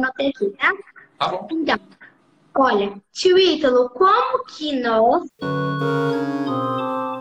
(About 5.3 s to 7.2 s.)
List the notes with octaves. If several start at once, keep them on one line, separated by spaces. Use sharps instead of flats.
F#2 D3 B4 C#6 F#6
C#3 A#4
D4 G#6
B2 C4 C6 D#6
A5 D6